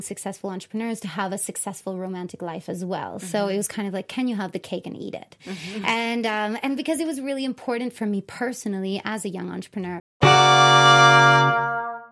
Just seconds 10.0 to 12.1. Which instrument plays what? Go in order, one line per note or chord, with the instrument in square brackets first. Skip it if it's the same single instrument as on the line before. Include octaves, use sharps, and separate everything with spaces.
[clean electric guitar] C#3 F#4 F#5 [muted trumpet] A#3 [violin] D5